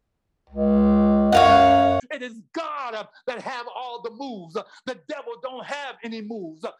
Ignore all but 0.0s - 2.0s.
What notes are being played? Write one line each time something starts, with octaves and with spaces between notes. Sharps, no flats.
C#2
F#2 C#5 F5 F#5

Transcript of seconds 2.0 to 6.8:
It is God that have all the moves. The devil don't have any moves.